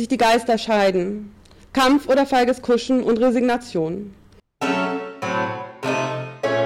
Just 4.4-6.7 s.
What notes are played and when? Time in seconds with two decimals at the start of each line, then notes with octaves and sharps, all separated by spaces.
4.61 F#3 A3 C#4 A4
5.22 A2 F#3 C4
5.83 C3 F3 A3 D#4
6.43 A#2 A3 C#4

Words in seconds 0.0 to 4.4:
sich die Geister scheiden, Kampf oder feiges Kuschen und Resignation.